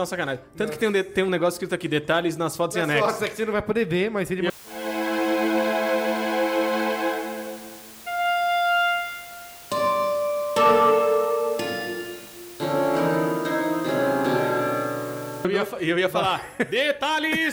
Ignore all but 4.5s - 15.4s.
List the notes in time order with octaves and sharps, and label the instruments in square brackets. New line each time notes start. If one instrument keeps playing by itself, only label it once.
[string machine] A3 E4 C5 F#5 G#5
[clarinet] F5
[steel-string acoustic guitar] D5 [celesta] C6
[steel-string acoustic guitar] A#3 [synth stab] A4 [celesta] D5 D6 E7
[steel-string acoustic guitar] F4
[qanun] D3 F3 A3 C#4
E3 B3 D#4 A#4
D#4 E4 C5
C3 F#3 G#3 C#4
B2 D3 C#4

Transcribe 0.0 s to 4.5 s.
uma sacanagem. Tanto que tem um, de- tem um negócio escrito aqui, detalhes nas fotos em anexo. Nossa, é que você não vai poder ver, mas ele E eu,